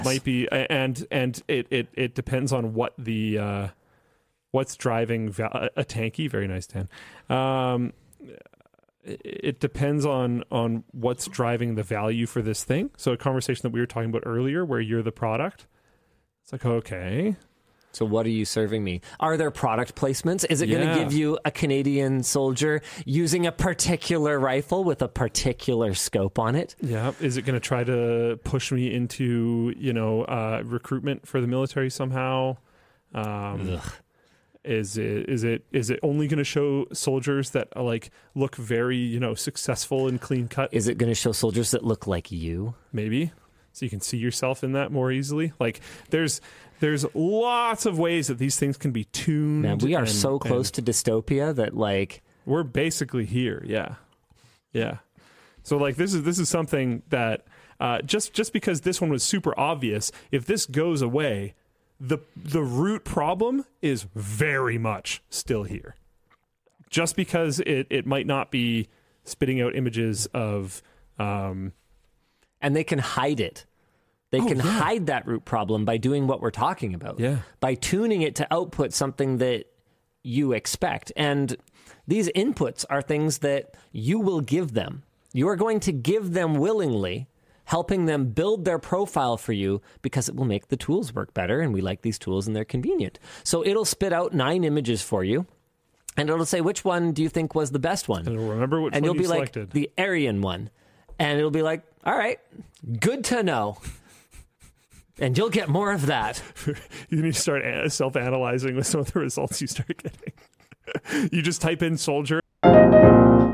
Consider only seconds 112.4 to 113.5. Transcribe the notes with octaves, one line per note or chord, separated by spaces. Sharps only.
C2 A#2 F3 F5
D#5
D#5
C2 A#2 F3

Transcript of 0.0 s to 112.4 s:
It might be, and and it it, it depends on what the uh, what's driving a tanky. Very nice, Dan. Um, it- depends on on what's driving the value for this thing. So a conversation that we were talking about earlier, where you're the product. It's like okay, So what are you serving me? Are there product placements? Is it going to give you a Canadian soldier using a particular rifle with a particular scope on it? yeah. Is it going to try to push me into you know uh, recruitment for the military somehow? Um, Ugh. Is it is it is it only going to show soldiers that uh, like look very you know successful and clean cut? Is it going to show soldiers that look like you? maybe. So you can see yourself in that more easily. Like there's there's lots of ways that these things can be tuned Man, we are and- so close to dystopia that like we're basically here yeah. Yeah. So like this is this is something that uh, just just because this one was super obvious if this goes away the the root problem is very much still here just because it, it might not be spitting out images of um, and they can hide it. They Oh, can yeah. hide that root problem by doing what we're talking about. Yeah. By tuning it to output something that you expect. And these inputs are things that you will give them. You are going to give them willingly, helping them build their profile for you because it will make the tools work better. And we like these tools and they're convenient. So it'll spit out nine images for you. And it'll say, which one do you think was the best one? and it'll remember which and one you'll you be selected like the Aryan one, and it'll be like, all right, good to know. And you'll get more of that. you need to start self-analyzing with some of the results you start getting you just type in soldier